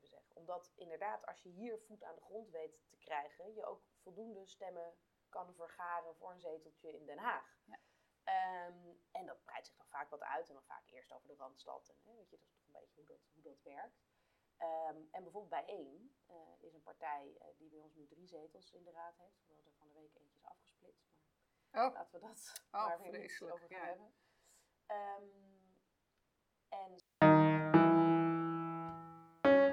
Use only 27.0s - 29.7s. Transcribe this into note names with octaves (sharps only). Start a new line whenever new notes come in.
D#3
E3
C#4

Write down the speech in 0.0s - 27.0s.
even zeggen. Omdat inderdaad, als je hier voet aan de grond weet te krijgen, je ook voldoende stemmen kan vergaren voor een zeteltje in Den Haag. Ja. Ehm, en dat breidt zich dan vaak wat uit en dan vaak eerst over de Randstad. En, hè, weet je, dat is toch een beetje hoe dat, hoe dat werkt. Ehm, en bijvoorbeeld bijeen eh is een partij eh, die bij ons nu drie zetels in de raad heeft. Hoewel er van de week eentje is afgesplitst. Maar Oh, Laten we dat Oh, maar weer niet vreselijk, over gaan ja. hebben. Ehm, en